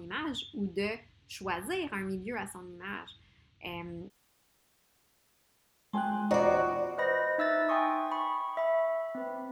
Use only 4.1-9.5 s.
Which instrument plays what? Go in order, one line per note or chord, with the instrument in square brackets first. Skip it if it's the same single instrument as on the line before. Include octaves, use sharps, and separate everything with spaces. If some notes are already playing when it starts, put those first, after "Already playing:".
[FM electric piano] G#3 F#6 [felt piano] G5 G#5 C6
[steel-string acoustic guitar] E2 D5 [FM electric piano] F4 [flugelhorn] F#4 [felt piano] C5 D#5 A#5
[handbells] B4 C5 D#5 B5 A#6
D#4 E5 E6 F#6 A6
G5 G#5 C6 C#6 D#6
B5 C#6
E5 B5
C4 B4